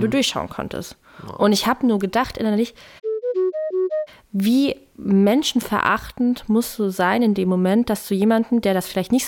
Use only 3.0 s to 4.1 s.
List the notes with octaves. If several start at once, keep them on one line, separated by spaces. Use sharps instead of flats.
A4
B4
F#4
D#5
F#4
D#5